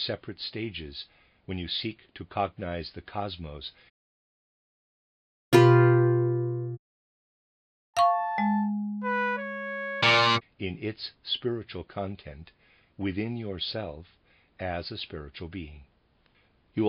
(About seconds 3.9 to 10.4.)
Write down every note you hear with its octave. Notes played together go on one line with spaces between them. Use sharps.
B2 F4 G4 B4
F5 A5 C#6
G#3
B4
C#5
A#2 D5